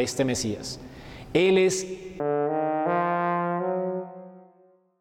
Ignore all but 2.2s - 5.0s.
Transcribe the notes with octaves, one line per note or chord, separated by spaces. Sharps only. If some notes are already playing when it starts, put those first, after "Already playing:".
Already playing: D3
D#3
F3
F#3